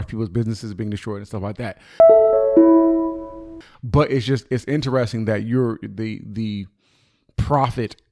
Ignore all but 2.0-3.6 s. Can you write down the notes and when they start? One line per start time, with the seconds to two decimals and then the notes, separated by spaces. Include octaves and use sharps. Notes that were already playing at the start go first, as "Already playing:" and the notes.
Already playing: E5
2.09 A4
2.33 C#5
2.57 E4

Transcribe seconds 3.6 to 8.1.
But it's just it's interesting that you're the the profit